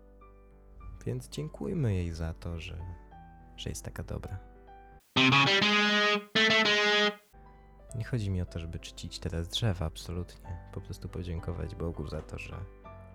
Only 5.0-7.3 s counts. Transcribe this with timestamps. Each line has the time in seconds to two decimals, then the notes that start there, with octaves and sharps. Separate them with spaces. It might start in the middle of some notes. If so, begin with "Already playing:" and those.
5.17 C3
5.32 C#3
5.47 G3
5.62 G#3
6.36 A3
6.50 A3
6.65 G#3